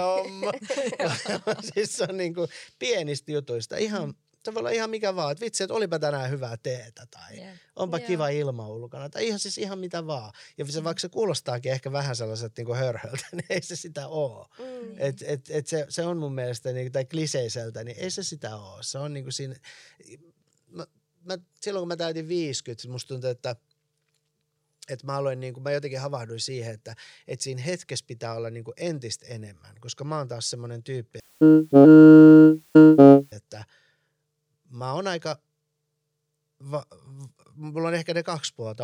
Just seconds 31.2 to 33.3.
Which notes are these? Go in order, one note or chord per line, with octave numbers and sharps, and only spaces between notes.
D#3
C#3
D#3
D#3
C#3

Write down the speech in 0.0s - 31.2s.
homma. siis se on niin kuin, pienistä jutuista ihan mm se voi olla ihan mikä vaan, että vitsi, että olipa tänään hyvää teetä tai yeah. onpa yeah. kiva ilma ulkona tai ihan siis ihan mitä vaan. Ja se, mm. vaikka se kuulostaakin ehkä vähän sellaiset niin hörhöltä, niin ei se sitä ole. Mm. Et, et, et se, se on mun mielestä, niin, tai kliseiseltä, niin ei se sitä ole. Se on niin kuin siinä, mä, mä, silloin kun mä täytin 50, musta tuntuu, että että mä aloin, niin kuin, mä jotenkin havahduin siihen, että, että siinä hetkessä pitää olla niin kuin entistä enemmän, koska mä oon taas semmoinen tyyppi,